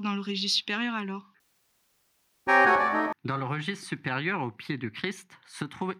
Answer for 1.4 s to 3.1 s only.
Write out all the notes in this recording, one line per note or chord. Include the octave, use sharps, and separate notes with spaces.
C4 G4 C#5 G5 G#5 A#5
A3 F#4 C#5 F#5 G#5
D5
A3 D#4